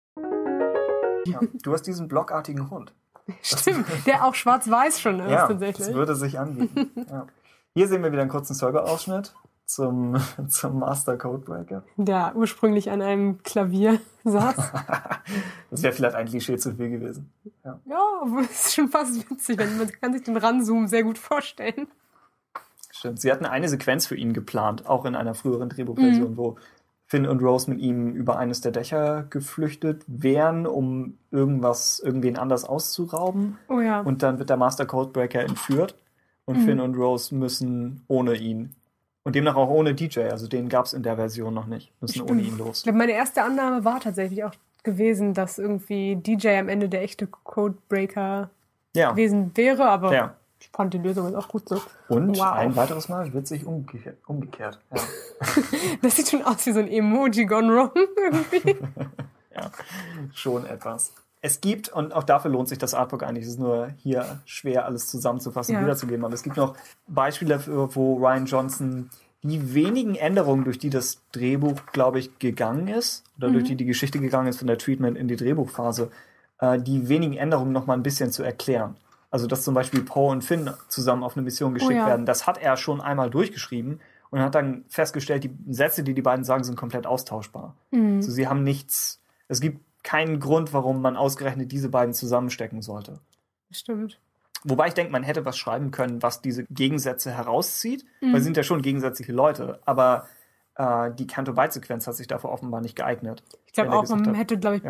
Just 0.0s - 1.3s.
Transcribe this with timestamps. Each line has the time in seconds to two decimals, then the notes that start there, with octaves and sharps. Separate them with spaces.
0.17 D#4
0.23 F#4
0.31 D#4 G#4
0.46 C#4 F#4
0.60 A#4 D#5
0.74 G#4 C#5
0.88 G#4 C#5
1.03 F#4 A#4